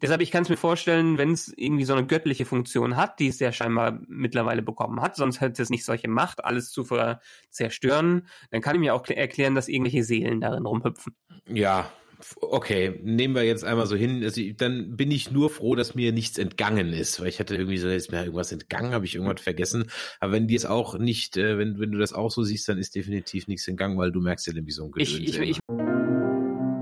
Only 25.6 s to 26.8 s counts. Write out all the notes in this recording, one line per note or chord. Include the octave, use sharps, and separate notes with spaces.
A#2
D#4
C3 F4
C3
G3
G3
C3